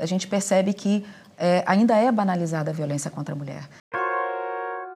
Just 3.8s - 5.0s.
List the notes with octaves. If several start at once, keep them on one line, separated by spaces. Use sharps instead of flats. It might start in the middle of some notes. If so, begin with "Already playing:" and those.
F4 F#4 A#4 C5 C#5 D6